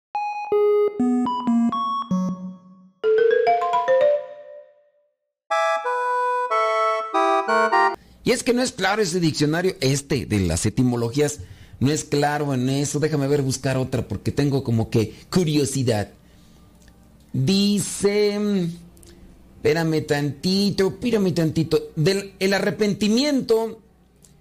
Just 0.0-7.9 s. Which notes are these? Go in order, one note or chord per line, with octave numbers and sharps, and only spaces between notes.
G#5
G#5
G#4
B3
B5
A#3
C#6
F#3
A4
A#4
B4
F5
C6
B5
C5
D5
E5 G#5 D6
B4
A4 E5 C#6
E4 G4 D#6
A3 A#4 F#6
F4 G4 A#5